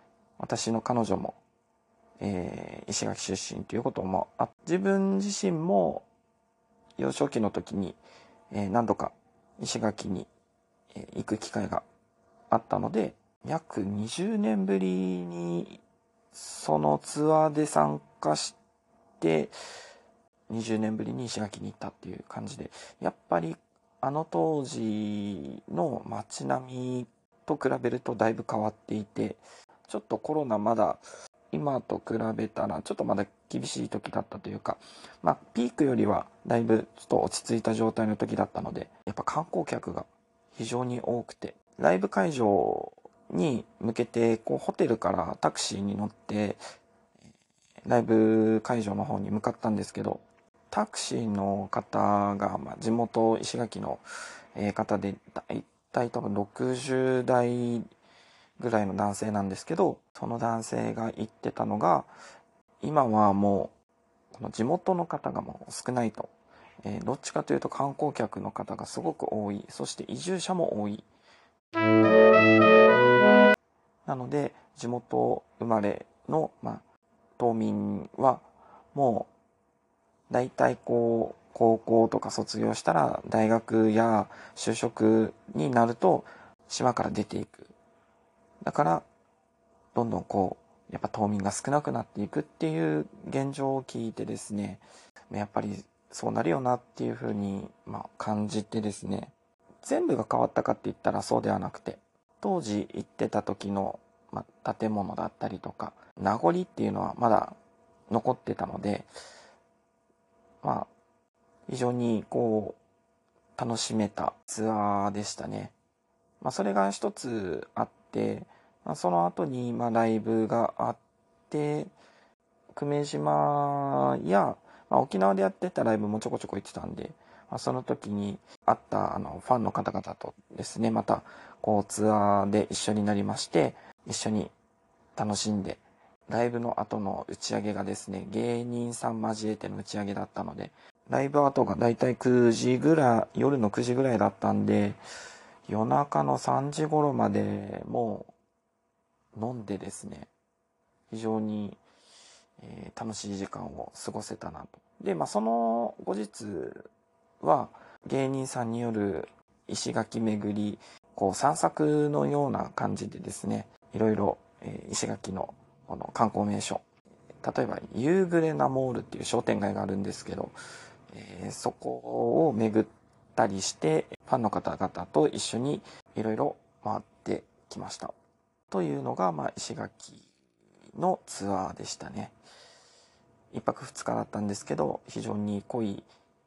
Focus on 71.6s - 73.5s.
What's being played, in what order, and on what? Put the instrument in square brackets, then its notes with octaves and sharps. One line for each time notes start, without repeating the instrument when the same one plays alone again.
[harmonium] A2 [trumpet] E4
[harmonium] F#3 A3 [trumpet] D#5
[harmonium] A2 [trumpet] E5
[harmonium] F#3 A3 [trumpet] D#5
[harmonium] B2 [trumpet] B4
[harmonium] G#3 B3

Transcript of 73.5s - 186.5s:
なので、地元生まれの、まあ、島民は、もう、大体こう、高校とか卒業したら、大学や就職になると、島から出ていく。だから、どんどんこう、やっぱ島民が少なくなっていくっていう現状を聞いてですね、やっぱりそうなるよなっていうふうに、まあ、感じてですね、全部が変わったかって言ったらそうではなくて、当時行ってた時の、ま、建物だったりとか、名残っていうのはまだ残ってたので、まあ、非常にこう、楽しめたツアーでしたね。まあ、それが一つあって、まあ、その後に、まあ、ライブがあって、久米島や、まあ、沖縄でやってたライブもちょこちょこ行ってたんで、まあ、その時に会ったあのファンの方々とですね、またこうツアーで一緒になりまして、一緒に楽しんで、ライブの後の打ち上げがですね、芸人さん交えての打ち上げだったので、ライブ後がだいたい9時ぐらい、夜の9時ぐらいだったんで、夜中の3時頃までも う飲んでですね、非常に、えー、楽しい時間を過ごせたなと。で、まあ、その後日は芸人さんによる石垣巡り、こう散策のような感じでですね、いろいろ、え、石垣のこの観光名所、例えば夕暮れなモールっていう商店街があるんですけど、えー、そこを巡ったりして、ファンの方々と一緒にいろいろ回ってきました。というのが、まあ、石垣のツアーでしたね。一泊二日だったんですけど、非常に濃い